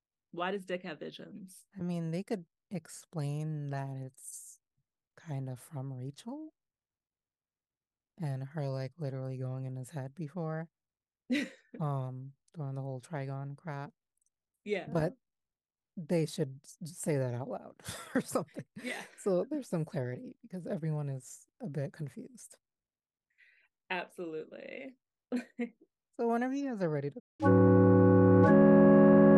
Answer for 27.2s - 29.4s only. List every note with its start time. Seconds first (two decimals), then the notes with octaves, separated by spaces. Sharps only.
27.42 G#2 F#3 C#4 F#4 B4
28.45 E3 G#3 C#4 F#4 C#5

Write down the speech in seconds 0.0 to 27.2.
Why does Dick have visions? I mean, they could explain that it's kind of from Rachel and her like literally going in his head before, um, doing the whole Trigon crap. yeah, But they should say that out loud or something. yeah, So there's some clarity because everyone is a bit confused. absolutely. So whenever you guys are ready to